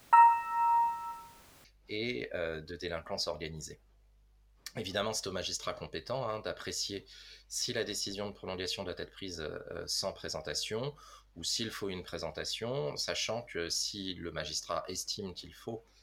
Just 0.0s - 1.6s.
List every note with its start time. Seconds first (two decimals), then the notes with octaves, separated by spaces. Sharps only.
0.13 A#5 E6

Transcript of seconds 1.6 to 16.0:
et euh, de délinquance organisée. Évidemment, c'est au magistrat compétent hein, d'apprécier si la décision de prolongation doit être prise euh, sans présentation ou s'il faut une présentation, sachant que si le magistrat estime qu'il faut